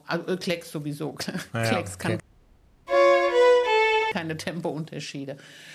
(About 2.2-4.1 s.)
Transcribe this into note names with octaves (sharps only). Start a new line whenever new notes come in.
F4 C#5
B4
A4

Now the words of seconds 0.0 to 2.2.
Also Klecks sowieso. Ah, ja, Klecks kann okay.